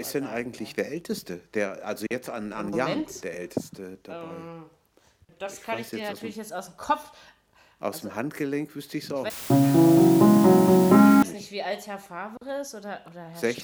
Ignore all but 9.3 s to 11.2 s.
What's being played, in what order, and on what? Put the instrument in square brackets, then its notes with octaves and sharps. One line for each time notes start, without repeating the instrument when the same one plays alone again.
[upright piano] C#3
E3
F#3
G#3
F#3
F#3
[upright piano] G#3 [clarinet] C#4